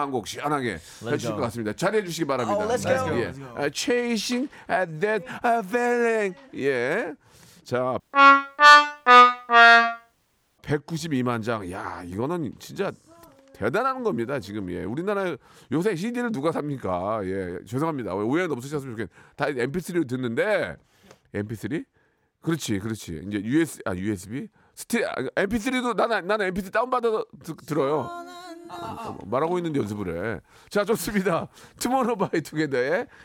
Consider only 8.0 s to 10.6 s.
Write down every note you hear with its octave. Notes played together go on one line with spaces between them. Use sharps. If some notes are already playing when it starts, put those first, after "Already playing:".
C#4
D4
B3
A#3